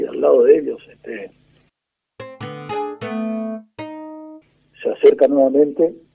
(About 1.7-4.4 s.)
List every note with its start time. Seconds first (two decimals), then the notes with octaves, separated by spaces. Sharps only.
2.20 C4
2.40 D3 B3
2.69 D4 G#4
3.01 A3 B3
3.79 D#4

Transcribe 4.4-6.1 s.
se acerca nuevamente,